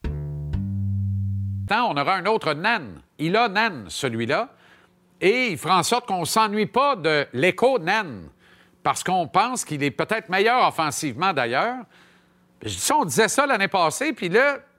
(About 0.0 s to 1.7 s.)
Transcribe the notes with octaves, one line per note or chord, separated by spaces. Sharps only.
D2
G2